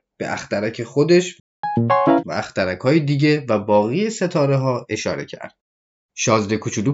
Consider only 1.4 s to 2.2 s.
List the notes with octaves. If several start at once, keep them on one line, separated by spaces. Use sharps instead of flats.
G#5
A#2
C#5 F#5 G#5 C6 C#6
C#4 E4 B4 F5 A#5